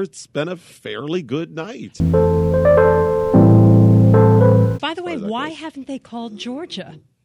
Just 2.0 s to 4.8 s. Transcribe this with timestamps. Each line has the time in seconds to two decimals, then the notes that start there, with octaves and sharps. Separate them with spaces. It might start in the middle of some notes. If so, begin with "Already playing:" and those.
Already playing: F2 E3 A3 C4
2.14 A4 C5
2.54 C5
2.65 D5
2.77 A4 C5
3.34 A2 E3 G3 C4
4.14 A4 C5
4.41 B4